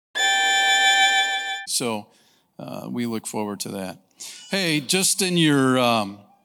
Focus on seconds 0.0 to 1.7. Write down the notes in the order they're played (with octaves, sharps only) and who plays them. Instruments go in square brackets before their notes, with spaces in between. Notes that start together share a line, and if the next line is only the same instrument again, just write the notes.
[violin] G5 A6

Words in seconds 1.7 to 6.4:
So uh, we look forward to that. Hey, just in your, um,